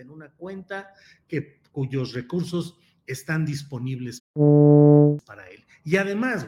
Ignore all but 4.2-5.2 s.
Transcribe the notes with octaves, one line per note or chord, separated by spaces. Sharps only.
D3